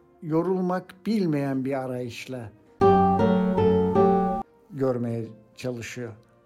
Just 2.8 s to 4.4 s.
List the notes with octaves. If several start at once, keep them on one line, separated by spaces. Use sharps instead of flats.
F#2 G4
F#3 A3 A#4
F#2 A4
F#3 A3 G4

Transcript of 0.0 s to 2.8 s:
yorulmak bilmeyen bir arayışla